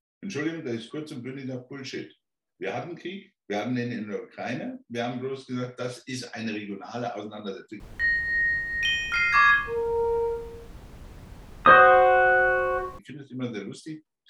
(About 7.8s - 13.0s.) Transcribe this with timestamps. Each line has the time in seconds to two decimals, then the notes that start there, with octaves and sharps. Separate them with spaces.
8.00 A#6
8.83 D#7 G7
9.12 F6 C7 D#7
9.33 C#6 D6 G#6
9.68 A#4
11.66 F#4 C5 D#6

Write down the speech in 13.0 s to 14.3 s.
Ich finde es immer sehr lustig,